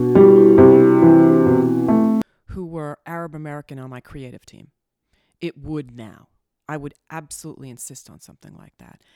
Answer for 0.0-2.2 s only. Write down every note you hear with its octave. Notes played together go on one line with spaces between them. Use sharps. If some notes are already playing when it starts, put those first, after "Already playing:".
Already playing: B2 D4 F#4
G3 E4 G4
E4 G4
C3 E4
E3 C4
D4
B2 C4
A3 C4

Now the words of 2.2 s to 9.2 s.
who were Arab American on my creative team. It would now. I would absolutely insist on something like that.